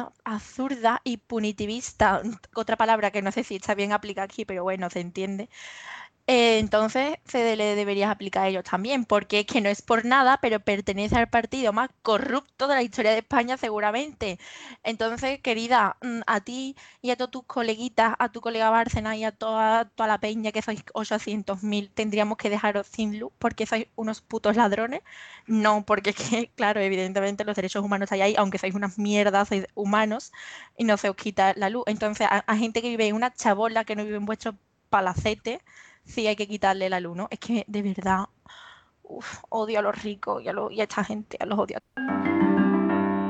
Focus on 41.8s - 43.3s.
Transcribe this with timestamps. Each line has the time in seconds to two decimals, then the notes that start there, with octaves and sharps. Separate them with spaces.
41.97 C4
42.08 G2 A3
42.25 G2 E4
42.40 G3 D4
42.57 G3 C4
42.73 E4
42.89 G2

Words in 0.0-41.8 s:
absurdas y punitivistas, otra palabra que no sé si está bien aplicada aquí, pero bueno, se entiende. Eh, entonces se le debería aplicar a ellos también, porque es que no es por nada, pero pertenece al partido más corrupto de la historia de España seguramente. Entonces, querida, mm, a ti y a todos tus coleguitas, a tu colega Bárcena y a toda, toda la peña, que sois 800.000, tendríamos que dejaros sin luz porque sois unos putos ladrones. No, porque que, claro, evidentemente los derechos humanos están ahí, aunque sois unas mierdas, sois humanos y no se os quita la luz. Entonces, a, a gente que vive en una chabola, que no vive en vuestro palacete, sí hay que quitarle la luz, ¿no? Es que de verdad uf, odio a los ricos y a, y a esta gente, a los odio a